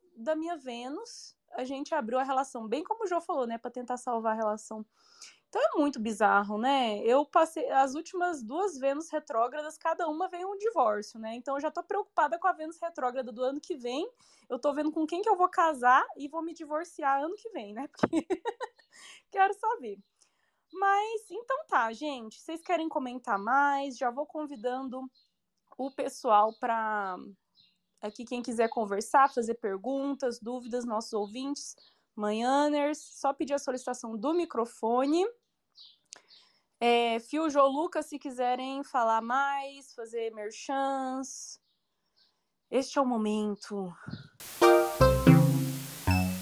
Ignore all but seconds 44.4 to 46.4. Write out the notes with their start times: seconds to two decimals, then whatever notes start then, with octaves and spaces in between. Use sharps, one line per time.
44.62 F4 A#4 D#5 G5 D6 F6
45.00 B1 C3 C5 E6
45.27 C#3 E3 C4
46.07 F#2 E7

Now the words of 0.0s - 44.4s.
da minha Vênus, a gente abriu a relação, bem como o João falou, né? Para tentar salvar a relação. Então é muito bizarro, né? Eu passei as últimas duas Vênus retrógradas, cada uma vem um divórcio, né? Então eu já tô preocupada com a Vênus retrógrada do ano que vem. Eu tô vendo com quem que eu vou casar e vou me divorciar ano que vem, né? Porque quero só ver. Mas então tá, gente. Vocês querem comentar mais? Já vou convidando o pessoal para aqui quem quiser conversar, fazer perguntas, dúvidas, nossos ouvintes, manhãers, só pedir a solicitação do microfone. É, Fio, Jô, Lucas, se quiserem falar mais, fazer merchans. Este é o momento.